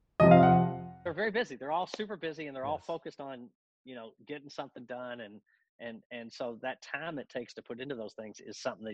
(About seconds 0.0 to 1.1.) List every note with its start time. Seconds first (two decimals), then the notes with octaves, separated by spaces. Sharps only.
0.20 F2 C3 F3 D#5
0.31 F5
0.43 F#5